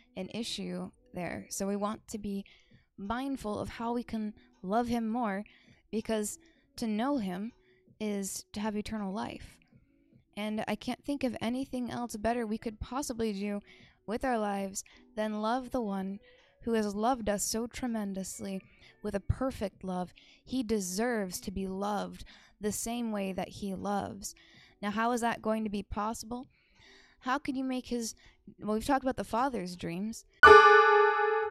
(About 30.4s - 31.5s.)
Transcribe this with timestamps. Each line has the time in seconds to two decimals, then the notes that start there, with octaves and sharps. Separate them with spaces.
30.43 G#4 A4 D6 F#6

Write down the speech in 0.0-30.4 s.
an issue there. So we want to be mindful of how we can love Him more because to know Him is to have eternal life. And I can't think of anything else better we could possibly do with our lives than love the one who has loved us so tremendously with a perfect love. He deserves to be loved the same way that he loves. Now, how is that going to be possible? How can you make his. Well, we've talked about the Father's dreams,